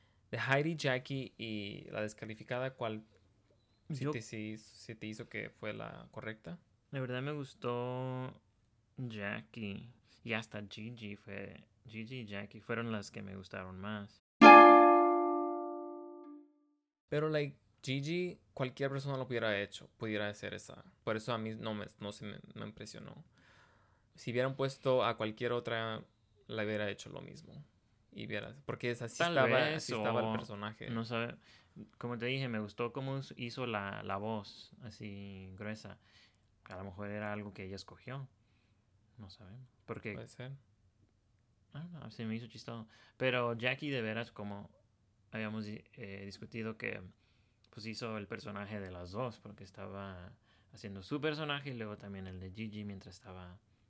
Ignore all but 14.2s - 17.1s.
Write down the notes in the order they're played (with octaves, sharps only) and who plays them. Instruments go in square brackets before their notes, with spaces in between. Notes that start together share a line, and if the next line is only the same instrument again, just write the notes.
[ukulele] D4 F4 D5 G#5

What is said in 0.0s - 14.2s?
de Heidi, Jackie y la descalificada, ¿cuál si Yo- te, si, si te hizo que fue la correcta? La verdad me gustó Jackie y hasta Gigi fue Gigi y Jackie fueron las que me gustaron más.